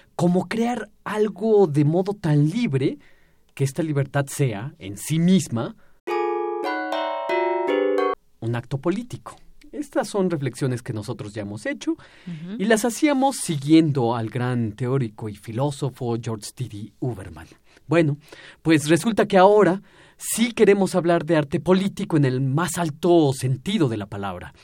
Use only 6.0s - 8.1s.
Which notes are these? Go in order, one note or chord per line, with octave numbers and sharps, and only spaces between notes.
F4 G#4 A4 G#5 D6
D#4 C#5 F#5 B5 F#6
C#5 D5 E5 G5 A#5 C6
F4 F#4 D5 E5 G5 A#5
D4 G4 G#4 B4 C5
A#4 F#5 C#6 G6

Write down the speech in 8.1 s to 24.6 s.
un acto político. Estas son reflexiones que nosotros ya hemos hecho y las hacíamos siguiendo al gran teórico y filósofo George T.D. Uberman. Bueno, pues resulta que ahora sí queremos hablar de arte político en el más alto sentido de la palabra.